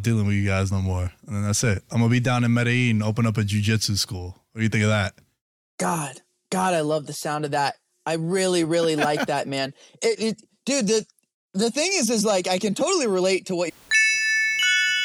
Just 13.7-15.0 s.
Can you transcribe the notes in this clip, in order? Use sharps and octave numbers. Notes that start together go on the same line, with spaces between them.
A6 C#7 E7
F#6 C#7 F#7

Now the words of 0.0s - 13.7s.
dealing with you guys no more. And then that's it. I'm going to be down in Medellin, open up a jujitsu school. What do you think of that? God, God, I love the sound of that. I really, really like that, man. It, it, dude. The the thing is, is like I can totally relate to what